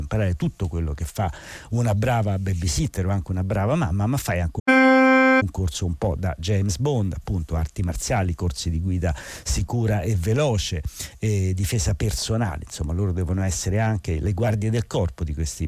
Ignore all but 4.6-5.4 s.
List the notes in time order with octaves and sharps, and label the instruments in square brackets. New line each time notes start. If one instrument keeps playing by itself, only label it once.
[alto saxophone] C4